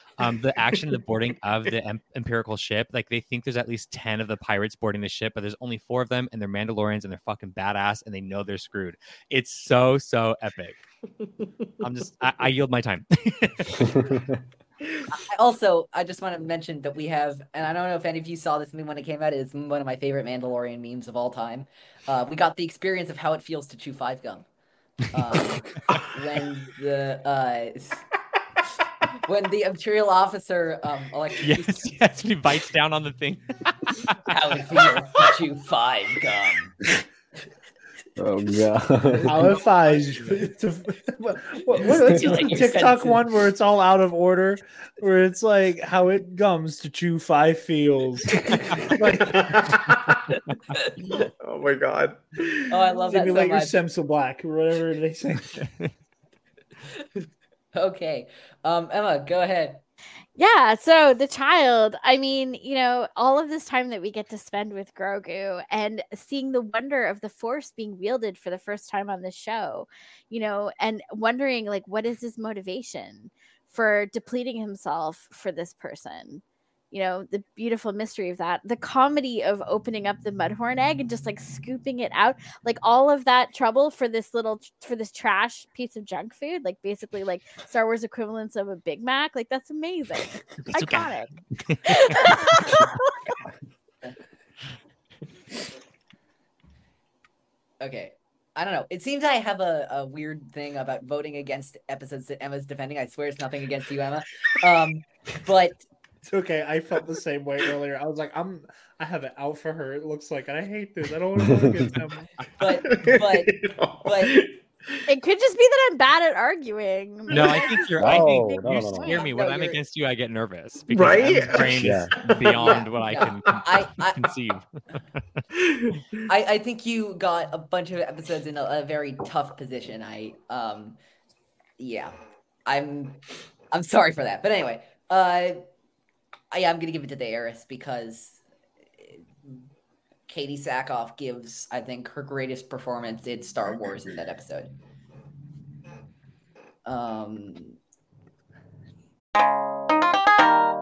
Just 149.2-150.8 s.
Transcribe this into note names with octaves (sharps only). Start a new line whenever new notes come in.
C#3 G#3
D#4
F4
G4
G#4
D#3 G3 A#3 A#4